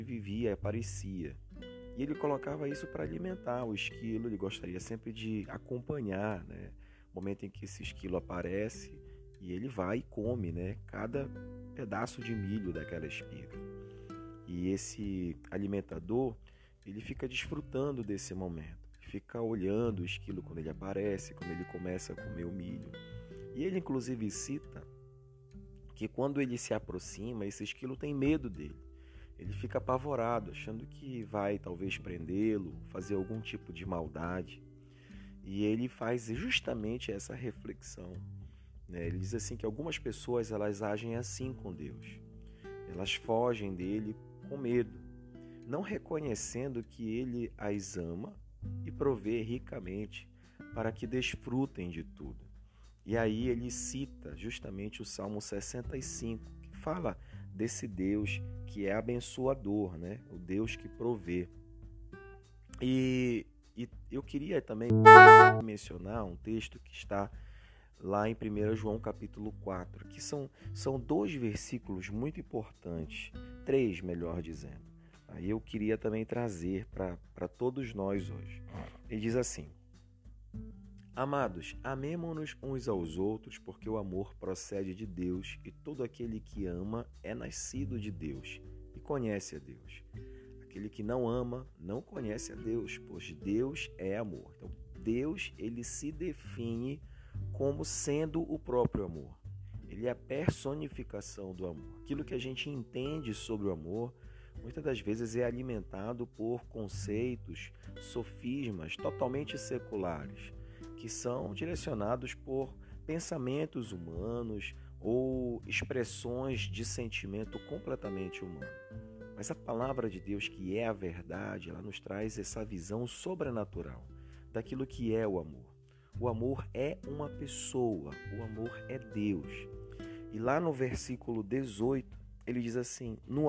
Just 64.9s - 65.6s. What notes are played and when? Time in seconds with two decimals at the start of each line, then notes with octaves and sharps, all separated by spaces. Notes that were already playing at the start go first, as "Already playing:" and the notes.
Already playing: A2
65.06 A4
65.15 F#4
65.26 A4
65.39 F#4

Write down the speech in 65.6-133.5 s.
mencionar um texto que está lá em 1 João capítulo 4, que são, são dois versículos muito importantes, três melhor dizendo. Aí eu queria também trazer para todos nós hoje. Ele diz assim: Amados, amemo-nos uns aos outros, porque o amor procede de Deus e todo aquele que ama é nascido de Deus e conhece a Deus. Aquele que não ama não conhece a Deus, pois Deus é amor. Então, Deus ele se define como sendo o próprio amor. Ele é a personificação do amor. Aquilo que a gente entende sobre o amor muitas das vezes é alimentado por conceitos, sofismas totalmente seculares, que são direcionados por pensamentos humanos ou expressões de sentimento completamente humano. Mas a palavra de Deus, que é a verdade, ela nos traz essa visão sobrenatural daquilo que é o amor. O amor é uma pessoa, o amor é Deus. E lá no versículo 18, ele diz assim: No